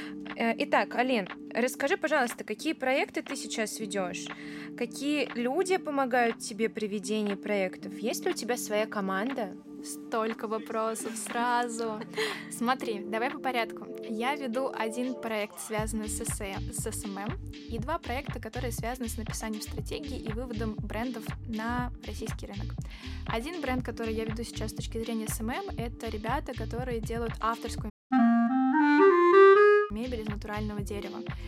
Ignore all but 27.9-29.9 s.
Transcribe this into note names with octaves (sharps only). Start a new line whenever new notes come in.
C4
A#3
C4
D#4
D4
G4
F4
G4
G#4